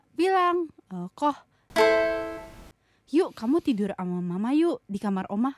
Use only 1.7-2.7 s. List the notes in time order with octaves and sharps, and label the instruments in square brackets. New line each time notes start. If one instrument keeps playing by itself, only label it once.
[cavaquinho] E4 A4 C5